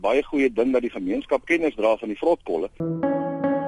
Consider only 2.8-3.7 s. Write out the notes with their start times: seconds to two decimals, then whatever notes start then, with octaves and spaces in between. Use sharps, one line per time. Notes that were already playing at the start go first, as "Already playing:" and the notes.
Already playing: E3
3.03 C#4
3.44 C#4